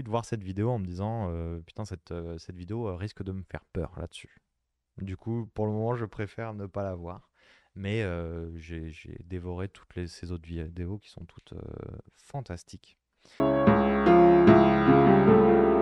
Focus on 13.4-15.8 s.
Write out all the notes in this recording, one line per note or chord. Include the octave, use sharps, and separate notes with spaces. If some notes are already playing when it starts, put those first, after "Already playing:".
Already playing: C#2 C#3 C#4 E4 C#5
C#2
F3 F4
C#2 E4
C#3 F4
G3 G4
C#2 A3 A4
F4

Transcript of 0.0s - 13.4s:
de voir cette vidéo en me disant, euh, putain, cette, euh, cette vidéo euh, risque de me faire peur là-dessus. Du coup, pour le moment, je préfère ne pas la voir. Mais euh, j'ai dévoré toutes les, ces autres vidéos qui sont toutes euh, fantastiques.